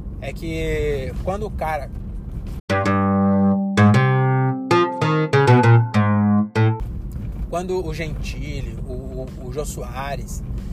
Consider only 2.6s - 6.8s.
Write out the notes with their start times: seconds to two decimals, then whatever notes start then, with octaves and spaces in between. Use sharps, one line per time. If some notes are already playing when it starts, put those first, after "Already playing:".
2.70 G2
2.86 G2
3.77 G#2
3.94 C3
4.71 F3
5.02 D#3
5.33 C#3
5.47 B2
5.63 A#2
5.94 G#2
6.56 A2